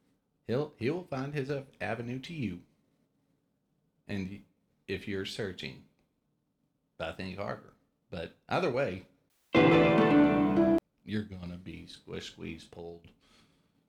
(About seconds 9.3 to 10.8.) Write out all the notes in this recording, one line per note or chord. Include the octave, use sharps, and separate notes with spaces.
D2 E3 G4 B4 C5
A4 B4 D5
A3 A4
D4
C2
E4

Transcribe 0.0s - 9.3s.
He'll he will find his avenue to you, and if you're searching, I think harder. But either way,